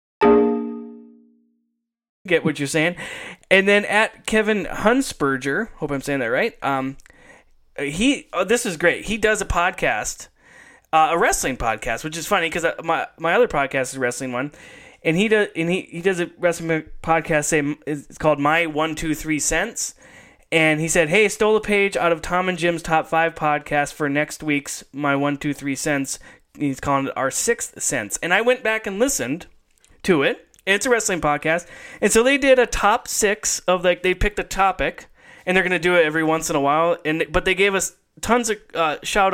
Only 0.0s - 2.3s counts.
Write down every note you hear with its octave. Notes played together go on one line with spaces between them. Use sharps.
A#3 D4 G#4 A5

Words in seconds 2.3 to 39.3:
get what you're saying. And then at Kevin Hunsberger, hope I'm saying that right. Um, he oh, this is great. He does a podcast, uh, a wrestling podcast, which is funny because my my other podcast is a wrestling one, and he does and he he does a wrestling podcast. Say it's called My One Two Three Cents. And he said, "Hey, stole a page out of Tom and Jim's top five podcast for next week's my one two three cents. He's calling it our sixth sense." And I went back and listened to it. It's a wrestling podcast, and so they did a top six of like they picked a topic, and they're gonna do it every once in a while. And but they gave us tons of uh, shout